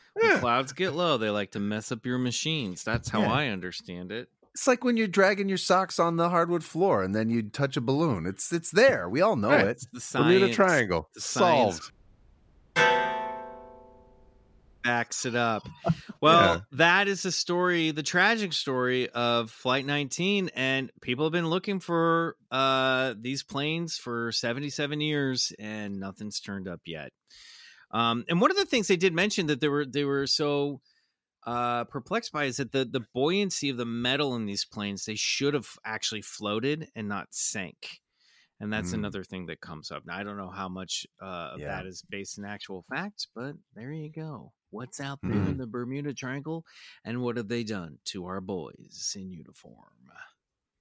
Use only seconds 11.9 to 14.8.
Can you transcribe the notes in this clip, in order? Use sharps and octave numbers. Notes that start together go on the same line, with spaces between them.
A3 B3 F#4 G4 A4 C5